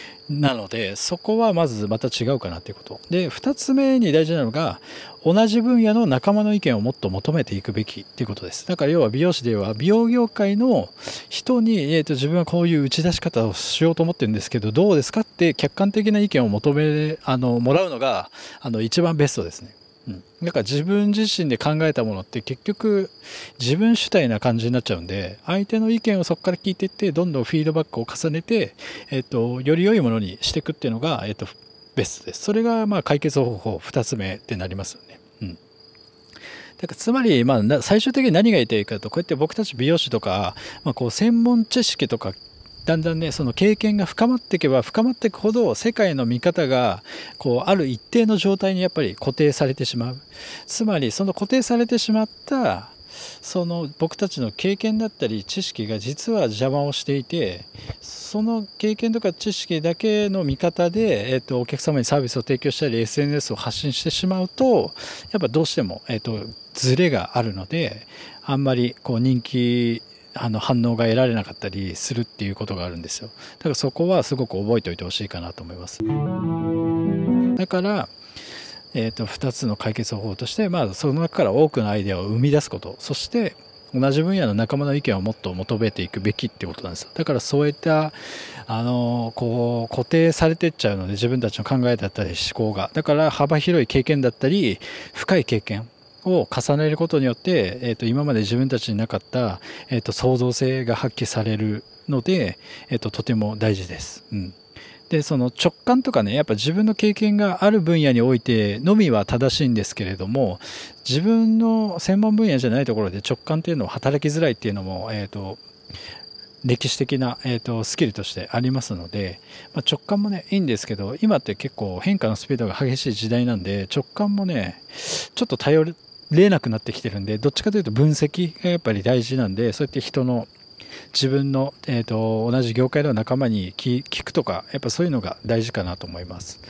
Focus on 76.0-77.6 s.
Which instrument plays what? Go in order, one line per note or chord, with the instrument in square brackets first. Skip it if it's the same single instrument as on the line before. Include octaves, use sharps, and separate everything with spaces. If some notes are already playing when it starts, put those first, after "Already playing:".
Already playing: [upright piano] A2
[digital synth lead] D3
[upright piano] A2
[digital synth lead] F#3
[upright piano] A2
[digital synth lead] E3
[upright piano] A2
A2
G3
[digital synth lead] F#3 [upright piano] B3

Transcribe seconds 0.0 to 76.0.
なのでそこはまずまた違うかなっていうこと。で2つ目に大事なのが 同じ分野の仲間の意見をもっと求めていくべきっていうことです。だから要は美容師では美容業界の人に、えーと、自分はこういう打ち出し方をしようと思ってるんですけどどうですかって客観的な意見を求めあのもらうのがあの一番ベストですね。うん、だから自分自身で考えたものって結局自分主体な感じになっちゃうんで相手の意見をそこから聞いていってどんどんフィードバックを重ねて、えっと、より良いものにしていくっていうのが、えっと、ベストです。それがまあ解決方法2つ目ってなりますよね。うん。だからつまり、まあ、最終的に何が言いたいかとこうやって僕たち美容師とか、まあ、こう専門知識とかだんだんねその経験が深まっていけば深まっていくほど世界の見方がこうある一定の状態にやっぱり固定されてしまう。つまりその固定されてしまったその僕たちの経験だったり知識が実は邪魔をしていて その経験とか知識だけの見方で、えー、とお客様にサービスを提供したり SNS を発信してしまうと やっぱどうしても、えー、とズレがあるのであんまりこう人気あの反応が得られなかったりするっていうことがあるんですよ。だからそこはすごく覚えておいてほしいかなと思います。